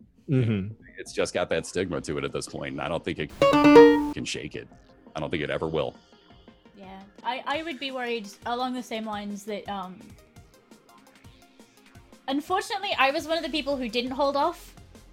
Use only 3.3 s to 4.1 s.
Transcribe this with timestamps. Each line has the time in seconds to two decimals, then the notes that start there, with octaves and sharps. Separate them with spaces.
3.42 C#5
3.53 D4
3.64 D4
3.75 A#4